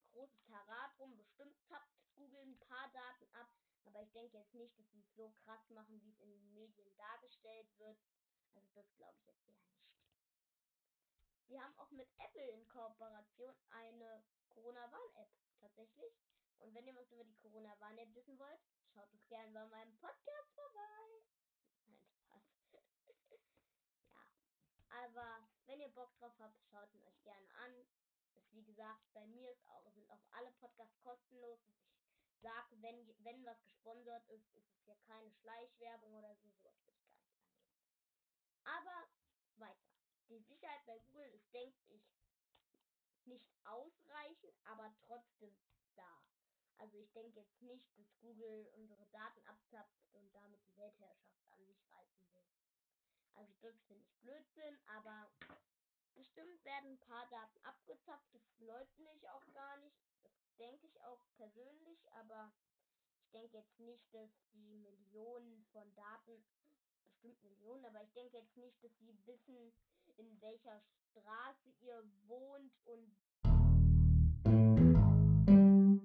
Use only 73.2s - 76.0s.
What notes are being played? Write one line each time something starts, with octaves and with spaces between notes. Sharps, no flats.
D#1
A2
E2
G#1
G3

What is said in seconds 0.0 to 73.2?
großes Tarat rum. Bestimmt tappt Google ein paar Daten ab. Aber ich denke jetzt nicht, dass sie es so krass machen, wie es in den Medien dargestellt wird. Also das glaube ich jetzt eher nicht. Wir haben auch mit Apple in Kooperation eine Corona-Warn-App tatsächlich. Und wenn ihr was über die Corona-Warn-App wissen wollt, schaut doch gerne bei meinem Podcast vorbei. Nein, Spaß. ja. Aber wenn ihr Bock drauf habt, schaut ihn euch gerne an. Ist wie gesagt, bei mir ist auch, sind auch alle Podcasts kostenlos. Ich sage, wenn, wenn was gesponsert ist, ist es hier keine Schleichwerbung oder so. Sowas würde ich gar nicht angehen. Aber weiter. Die Sicherheit bei Google ist, denke ich, nicht ausreichend, aber trotzdem da. Also ich denke jetzt nicht, dass Google unsere Daten abzapft und damit die Weltherrschaft an sich reißen will. Also das finde ich Blödsinn, aber bestimmt werden ein paar Daten abgezapft. Das leugne ich auch gar nicht. Das denke ich auch persönlich, aber ich denke jetzt nicht, dass die Millionen von Daten, bestimmt Millionen, aber ich denke jetzt nicht, dass sie wissen, in welcher Straße ihr wohnt und